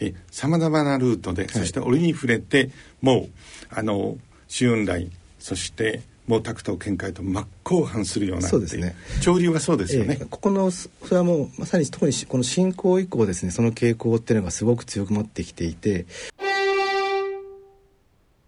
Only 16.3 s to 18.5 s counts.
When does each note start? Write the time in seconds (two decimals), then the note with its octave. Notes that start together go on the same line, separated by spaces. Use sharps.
16.41 G4
16.73 G4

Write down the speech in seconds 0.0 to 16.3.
さまざまなルートで、そして折に触れてもうあの周恩来そして毛沢東見解と真っ向反するようなそうですね。潮流はそうですよね、えー、ここのそれはもうまさに特にこの侵攻以降ですねその傾向っていうのがすごく強くなってきていて